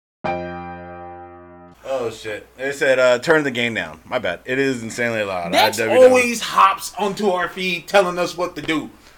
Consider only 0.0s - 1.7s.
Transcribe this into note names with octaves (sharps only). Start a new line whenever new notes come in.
F2 D#5 G5 G6 D7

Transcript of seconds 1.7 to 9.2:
Oh shit! They said uh, turn the game down. My bad. It is insanely loud. Dex always hops onto our feed telling us what to do.